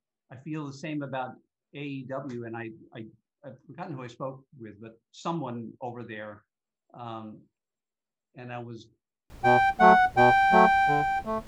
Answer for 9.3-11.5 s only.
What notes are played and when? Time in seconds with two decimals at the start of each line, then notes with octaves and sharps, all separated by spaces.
9.44 B2 G5
9.80 F#3 A3 F#5
10.17 B2 G5
10.52 F#3 A3
10.88 D3
11.25 A3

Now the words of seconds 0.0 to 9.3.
I feel the same about AEW, and I, I I've forgotten who I spoke with, but someone over there, um, and I was